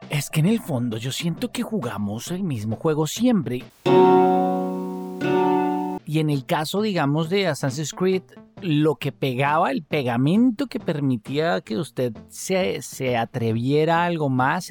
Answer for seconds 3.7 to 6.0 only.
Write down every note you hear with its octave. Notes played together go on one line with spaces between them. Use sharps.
F#3 B3 C#4
F#3 D4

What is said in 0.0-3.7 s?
es que en el fondo yo siento que jugamos el mismo juego siempre.